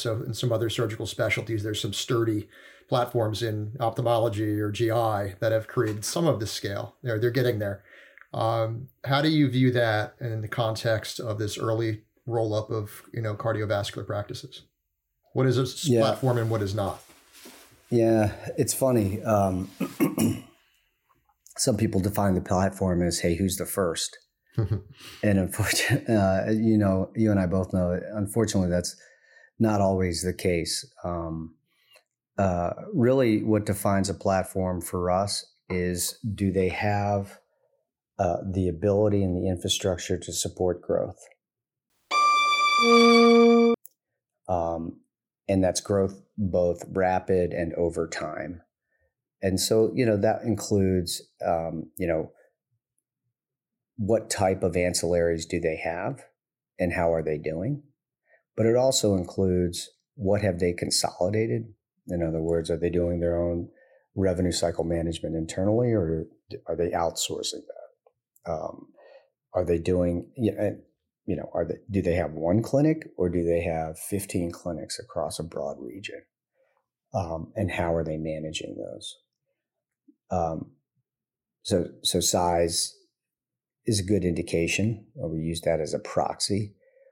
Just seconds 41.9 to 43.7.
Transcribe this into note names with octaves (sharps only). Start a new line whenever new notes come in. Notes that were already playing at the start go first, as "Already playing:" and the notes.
D6
A#3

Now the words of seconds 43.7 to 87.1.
Um, and that's growth both rapid and over time. And so, you know, that includes, um, you know, what type of ancillaries do they have and how are they doing? But it also includes what have they consolidated? In other words, are they doing their own revenue cycle management internally or are they outsourcing that? Um, are they doing, you know, are they, do they have one clinic or do they have 15 clinics across a broad region? Um, and how are they managing those? Um, so, so size is a good indication, or we use that as a proxy